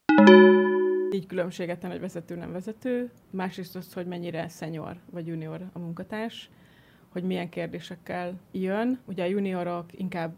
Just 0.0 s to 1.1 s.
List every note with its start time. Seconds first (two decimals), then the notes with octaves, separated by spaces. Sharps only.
0.09 D#4
0.18 G#3
0.27 F#4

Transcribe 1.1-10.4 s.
így különbséget tenni, hogy vezető nem vezető, másrészt az, hogy mennyire senior vagy junior a munkatárs, hogy milyen kérdésekkel jön. Ugye a juniorok inkább